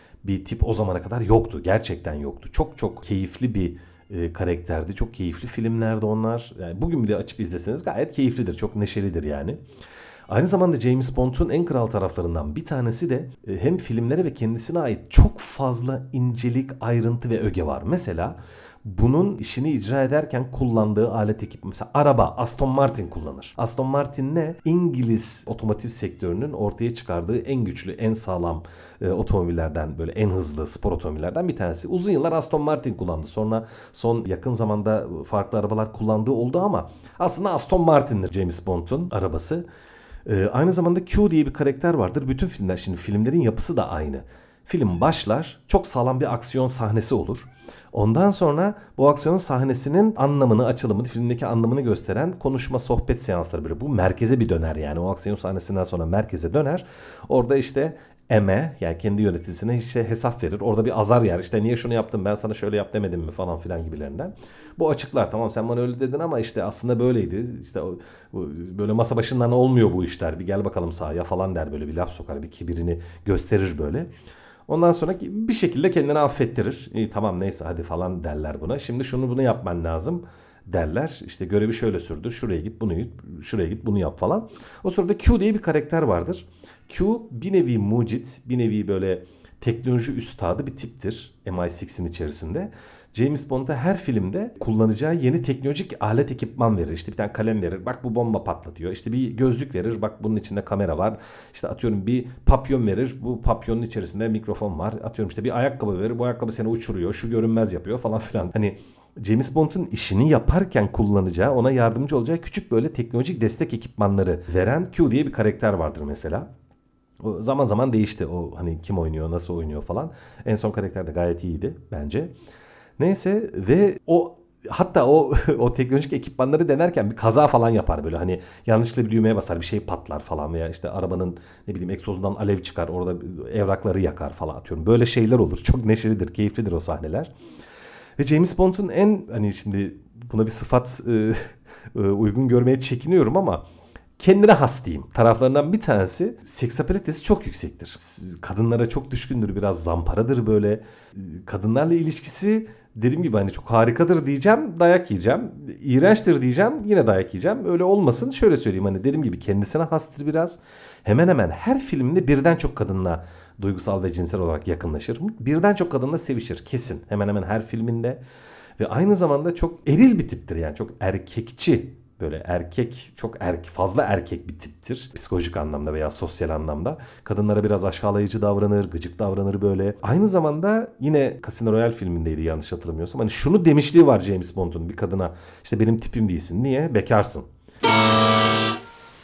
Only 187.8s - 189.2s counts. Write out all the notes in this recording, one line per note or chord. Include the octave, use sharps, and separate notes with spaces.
A2 A#3 E4 G4 A#4 F#5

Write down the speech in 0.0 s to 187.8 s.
bir tip o zamana kadar yoktu. Gerçekten yoktu. Çok çok keyifli bir e, karakterdi. Çok keyifli filmlerdi onlar. Yani bugün bile açıp izleseniz gayet keyiflidir. Çok neşelidir yani. Aynı zamanda James Bond'un en kral taraflarından bir tanesi de e, hem filmlere ve kendisine ait çok fazla incelik, ayrıntı ve öge var. Mesela bunun işini icra ederken kullandığı alet ekip mesela araba Aston Martin kullanır. Aston Martin ne? İngiliz otomotiv sektörünün ortaya çıkardığı en güçlü, en sağlam e, otomobillerden böyle en hızlı spor otomobillerden bir tanesi. Uzun yıllar Aston Martin kullandı. Sonra son yakın zamanda farklı arabalar kullandığı oldu ama aslında Aston Martin'dir James Bond'un arabası. Ee, aynı zamanda Q diye bir karakter vardır. Bütün filmler şimdi filmlerin yapısı da aynı. Film başlar, çok sağlam bir aksiyon sahnesi olur. Ondan sonra bu aksiyon sahnesinin anlamını, açılımını, filmdeki anlamını gösteren konuşma, sohbet seansları böyle. Bu merkeze bir döner yani. O aksiyon sahnesinden sonra merkeze döner. Orada işte M'e yani kendi yöneticisine işte hesap verir. Orada bir azar yer. İşte niye şunu yaptım ben sana şöyle yap demedim mi falan filan gibilerinden. Bu açıklar tamam sen bana öyle dedin ama işte aslında böyleydi. İşte böyle masa başından olmuyor bu işler. Bir gel bakalım sahaya falan der böyle bir laf sokar. Bir kibirini gösterir böyle. Ondan sonra bir şekilde kendini affettirir. İyi tamam neyse hadi falan derler buna. Şimdi şunu bunu yapman lazım derler. İşte görevi şöyle sürdü. Şuraya git bunu git, şuraya git bunu yap falan. O sırada Q diye bir karakter vardır. Q bir nevi mucit, bir nevi böyle teknoloji üstadı bir tiptir MI6'in içerisinde. James Bond'a her filmde kullanacağı yeni teknolojik alet ekipman verir. İşte bir tane kalem verir. Bak bu bomba patlatıyor. İşte bir gözlük verir. Bak bunun içinde kamera var. İşte atıyorum bir papyon verir. Bu papyonun içerisinde mikrofon var. Atıyorum işte bir ayakkabı verir. Bu ayakkabı seni uçuruyor. Şu görünmez yapıyor falan filan. Hani James Bond'un işini yaparken kullanacağı, ona yardımcı olacağı küçük böyle teknolojik destek ekipmanları veren Q diye bir karakter vardır mesela. O zaman zaman değişti o hani kim oynuyor, nasıl oynuyor falan. En son karakter de gayet iyiydi bence. Neyse ve o hatta o o teknolojik ekipmanları denerken bir kaza falan yapar böyle hani yanlışlıkla bir düğmeye basar bir şey patlar falan veya işte arabanın ne bileyim egzozundan alev çıkar orada evrakları yakar falan atıyorum. Böyle şeyler olur. Çok neşelidir, keyiflidir o sahneler. Ve James Bond'un en hani şimdi buna bir sıfat e, e, uygun görmeye çekiniyorum ama kendine has diyeyim. Taraflarından bir tanesi seksapalitesi çok yüksektir. Kadınlara çok düşkündür biraz zamparadır böyle. Kadınlarla ilişkisi dediğim gibi hani çok harikadır diyeceğim dayak yiyeceğim. İğrençtir diyeceğim yine dayak yiyeceğim. Öyle olmasın şöyle söyleyeyim hani dediğim gibi kendisine hastır biraz. Hemen hemen her filmde birden çok kadınla duygusal ve cinsel olarak yakınlaşır. Birden çok kadınla sevişir kesin. Hemen hemen her filminde. Ve aynı zamanda çok eril bir tiptir yani çok erkekçi böyle erkek çok erk fazla erkek bir tiptir psikolojik anlamda veya sosyal anlamda. Kadınlara biraz aşağılayıcı davranır, gıcık davranır böyle. Aynı zamanda yine Casino Royale filmindeydi yanlış hatırlamıyorsam. Hani şunu demişliği var James Bond'un bir kadına. İşte benim tipim değilsin. Niye? Bekarsın